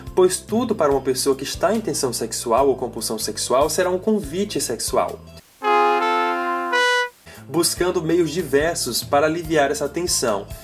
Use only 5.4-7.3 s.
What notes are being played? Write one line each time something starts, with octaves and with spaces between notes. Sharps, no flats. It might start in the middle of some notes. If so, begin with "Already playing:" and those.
C4 F4 G#4
A4
B4